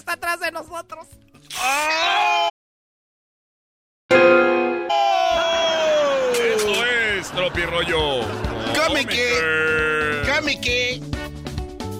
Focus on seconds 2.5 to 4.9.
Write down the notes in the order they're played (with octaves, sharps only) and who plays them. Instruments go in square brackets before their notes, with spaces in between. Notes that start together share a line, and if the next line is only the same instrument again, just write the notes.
[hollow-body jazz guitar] B3 C5 G5 [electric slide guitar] F4 G#4